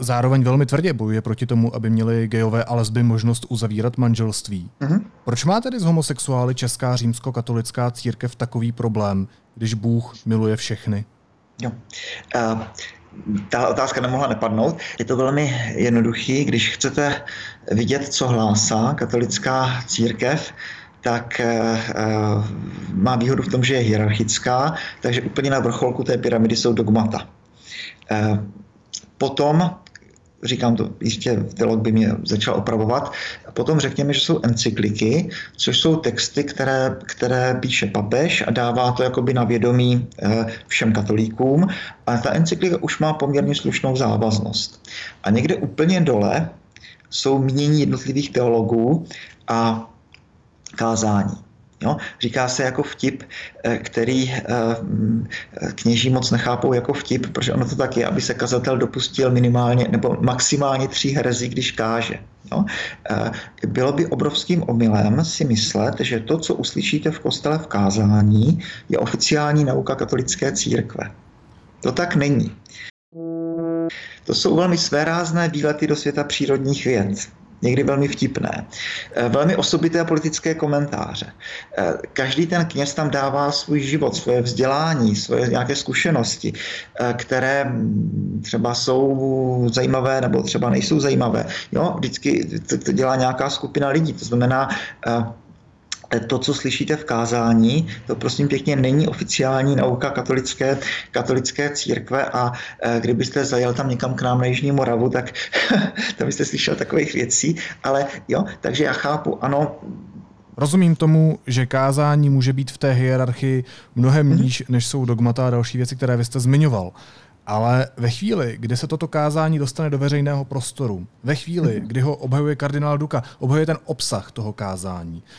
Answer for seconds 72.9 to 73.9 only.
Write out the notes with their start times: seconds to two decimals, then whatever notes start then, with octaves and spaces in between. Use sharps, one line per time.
73.15 E3
73.55 E3